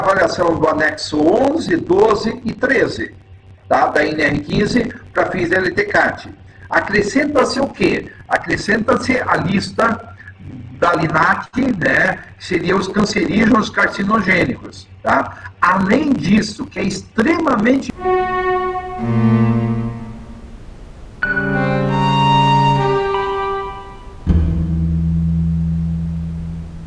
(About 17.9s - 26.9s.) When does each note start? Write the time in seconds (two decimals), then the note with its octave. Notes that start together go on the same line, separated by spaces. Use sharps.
18.02 F#4
19.00 A#2 A3
21.23 C#3 G3 F#6
21.54 C4
21.90 A#5
22.79 G4
23.14 B5
24.27 D#2 E3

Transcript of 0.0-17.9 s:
avaliação do anexo 11, 12 e 13, tá? da NR15 para fins de LTCAT. Acrescenta-se o quê? Acrescenta-se a lista da LINAC, né, seriam os cancerígenos carcinogênicos. Tá? Além disso, que é extremamente